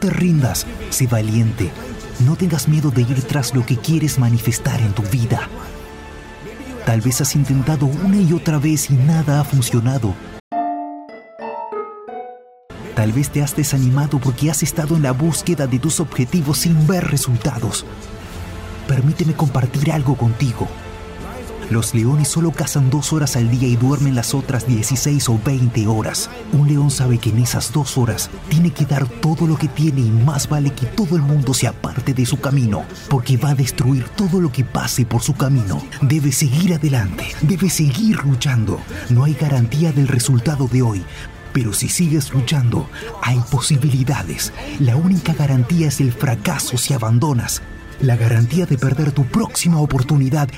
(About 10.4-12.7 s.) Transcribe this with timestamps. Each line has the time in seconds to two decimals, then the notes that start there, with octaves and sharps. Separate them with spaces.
10.52 D4 D#5 F5 A5
11.09 E5
11.39 D5 E5 A5 A#5
11.72 G#4
12.08 B4 F#5